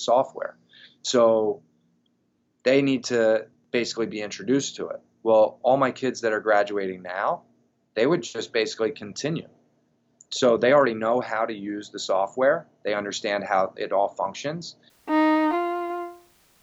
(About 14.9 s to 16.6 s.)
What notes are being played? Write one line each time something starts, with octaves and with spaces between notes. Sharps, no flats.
D#4
F4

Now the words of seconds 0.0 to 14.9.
software. So they need to basically be introduced to it. Well all my kids that are graduating now they would just basically continue so they already know how to use the software they understand how it all functions